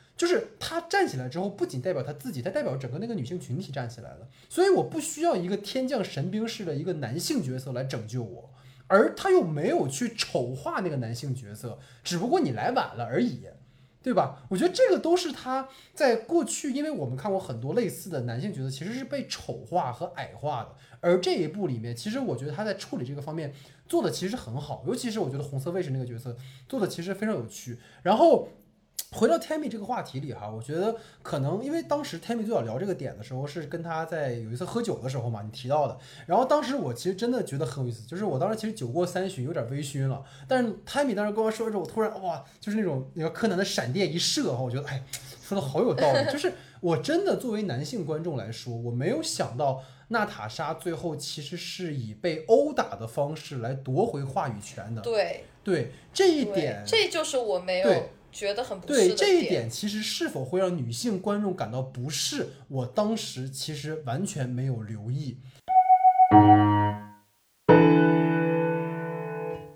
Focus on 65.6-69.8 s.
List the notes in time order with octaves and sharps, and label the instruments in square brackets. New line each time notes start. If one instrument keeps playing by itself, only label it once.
[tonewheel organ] F#5
[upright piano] G#2
[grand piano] D3 E3 A4 B4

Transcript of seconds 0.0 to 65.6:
就是她站起来之后，不仅代表她自己，她代表整个那个女性群体站起来了。所以我不需要一个天降神兵式的一个男性角色来拯救我，而他又没有去丑化那个男性角色，只不过你来晚了而已。对吧？我觉得这个都是他在过去，因为我们看过很多类似的男性角色，其实是被丑化和矮化的。而这一部里面，其实我觉得他在处理这个方面做的其实很好，尤其是我觉得红色卫士那个角色做的其实非常有趣。然后 回到 Tammy 这个话题里哈，我觉得可能因为当时 Tammy 最早聊这个点的时候，是跟他在有一次喝酒的时候嘛，你提到的。然后当时我其实真的觉得很有意思，就是我当时其实酒过三巡，有点微醺了。但是 Tammy 当时跟我说的时候，我突然哇，就是那种那个柯南的闪电一射哈，我觉得哎，说的好有道理。就是我真的作为男性观众来说，我没有想到娜塔莎最后其实是以被殴打的方式来夺回话语权的。对对，这一点这就是我没有对觉得很不适对这一点，其实是否会让女性观众感到不适，我当时其实完全没有留意。